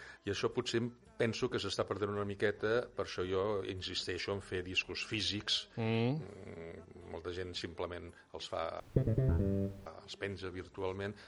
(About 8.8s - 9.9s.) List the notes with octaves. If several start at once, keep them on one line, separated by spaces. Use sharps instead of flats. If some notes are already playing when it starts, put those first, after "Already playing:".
C3
A2
C3
E2
G2